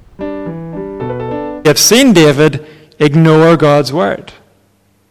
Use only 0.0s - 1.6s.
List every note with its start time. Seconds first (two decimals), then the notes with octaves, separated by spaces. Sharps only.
0.19 G3 D4
0.46 E3
0.73 G3 D4
1.00 B2 A4
1.09 B4
1.20 A4
1.28 B3 D4